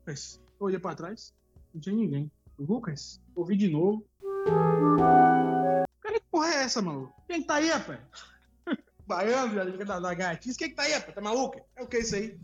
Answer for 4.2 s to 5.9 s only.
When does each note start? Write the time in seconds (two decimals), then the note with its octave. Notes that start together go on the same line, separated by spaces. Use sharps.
4.21 G4
4.46 E3 G#4 A4
4.78 D4
4.98 C4 E4 G4 F#5
5.61 C#5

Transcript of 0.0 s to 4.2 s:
Eu olhei pra trás, não tinha ninguém. Lucas, ouvi de novo.